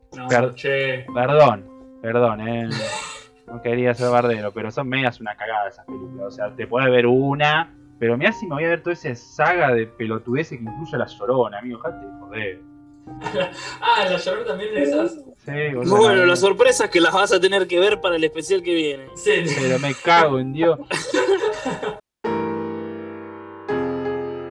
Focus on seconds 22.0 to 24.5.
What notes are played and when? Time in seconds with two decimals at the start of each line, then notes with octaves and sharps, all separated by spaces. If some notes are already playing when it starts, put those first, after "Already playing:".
22.24 G2 E3 A3 A#4
23.68 F2 C3 F3 G#4
24.05 G#4